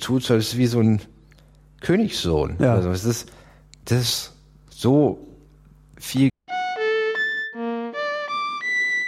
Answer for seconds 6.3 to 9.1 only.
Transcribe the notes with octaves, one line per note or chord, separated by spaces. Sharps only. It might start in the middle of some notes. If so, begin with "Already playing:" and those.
F#5
A4
A6
A#3
D5
D6
B6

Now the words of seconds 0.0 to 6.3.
tun, so, das ist wie so ein Königssohn. Ja. Also es ist, das ist so viel